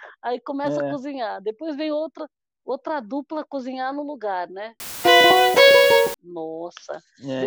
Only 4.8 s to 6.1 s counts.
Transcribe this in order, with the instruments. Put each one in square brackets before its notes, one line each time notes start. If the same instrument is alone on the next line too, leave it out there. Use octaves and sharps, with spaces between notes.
[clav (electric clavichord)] F4 [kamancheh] B4
[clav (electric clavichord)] F4
F#4
[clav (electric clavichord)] B4 [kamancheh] C#5
[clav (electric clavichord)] B4
A#4